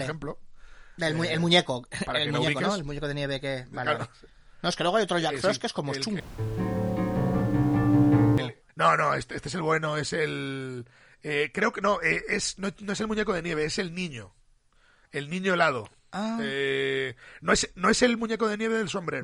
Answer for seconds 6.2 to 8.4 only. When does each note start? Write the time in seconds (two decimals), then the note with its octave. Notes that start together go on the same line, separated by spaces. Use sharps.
6.38 A2
6.57 F#3 C4 D#4
6.76 A2
6.96 F#3 C4 D#4
7.16 C2
7.34 A#2 G3 D4
7.54 C2
7.73 A#2 G3 D4
7.93 C2
8.12 A#2 A3 D#4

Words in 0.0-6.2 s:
por ejemplo. El, mu- Eh, el muñeco, para el muñeco, ¿no? El muñeco de nieve que... Vale, Claro. vale. No, es que luego hay otro Jack Frost que es como el- chungo.